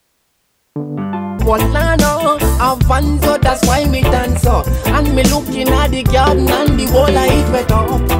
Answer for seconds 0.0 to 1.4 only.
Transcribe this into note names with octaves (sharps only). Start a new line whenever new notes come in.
D3 B3
G2 F#6
F4 A5